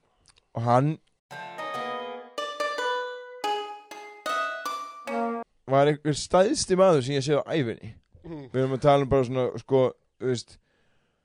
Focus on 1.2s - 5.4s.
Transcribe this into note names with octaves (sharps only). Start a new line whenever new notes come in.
D3 F3 A3
A#3 C#4 D#4 D#5
A#3 B3 G#4
D5
D5
B4
G#4
G#4
D#5 E5 F#5
D6
A#3 C#4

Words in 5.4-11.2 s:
var einhver stæðsti maður sem ég séð á æfinni við erum að tala um bara svona sko, veist